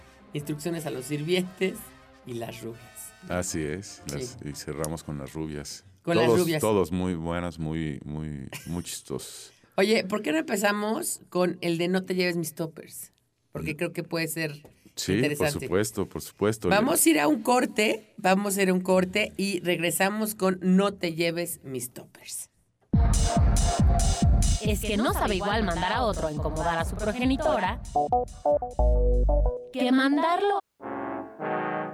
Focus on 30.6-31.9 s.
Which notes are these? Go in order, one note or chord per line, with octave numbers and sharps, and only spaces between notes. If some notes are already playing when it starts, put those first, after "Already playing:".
C2 A2 C3 C#4 F4
B2 D#3 F#3 G#3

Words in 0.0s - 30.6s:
instrucciones a los sirvientes y las rubias. Así es. las- Sí. Y cerramos con las rubias. Con las todos, rubias. Todos muy buenas, muy, muy, muy chistosos. Oye, ¿por qué no empezamos con el de no te lleves mis toppers? Porque creo que puede ser. Sí, por interesante. supuesto, por supuesto. Vamos a ir a un corte, vamos a ir a un corte y regresamos con no te lleves mis toppers. es que no sabe igual mandar a otro a incomodar a su progenitora que mandarlo